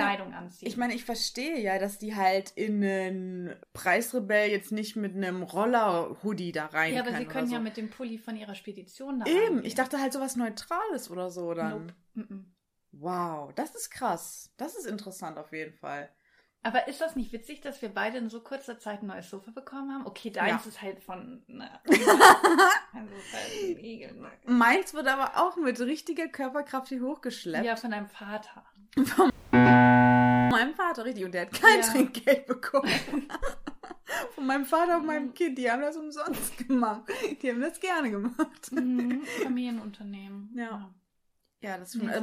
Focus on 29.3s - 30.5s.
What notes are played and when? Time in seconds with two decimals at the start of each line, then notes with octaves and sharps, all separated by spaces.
29.53 B2
29.66 B2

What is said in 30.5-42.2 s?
meinem Vater, richtig. Und der hat kein Ja. Trinkgeld bekommen. Von meinem Vater und meinem Kind. Die haben das umsonst gemacht. Die haben das gerne gemacht. Mhm. Familienunternehmen. Ja. Ja, das, Nee, das das